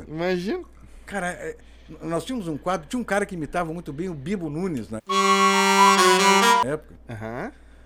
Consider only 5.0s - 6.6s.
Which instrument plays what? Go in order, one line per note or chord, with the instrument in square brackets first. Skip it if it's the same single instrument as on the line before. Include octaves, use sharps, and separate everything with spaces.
[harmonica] G3 [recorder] C#6
[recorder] C#6
C#6
A#5
A#5
B5
C#6
[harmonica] F#3 [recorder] C#6
[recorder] B5
[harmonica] G3 [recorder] B5
[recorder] A#5
[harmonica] A#3 [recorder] B5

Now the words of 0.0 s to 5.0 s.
Imagina. Cara, é, nós tínhamos um quadro, tinha um cara que imitava muito bem o Bibo Nunes na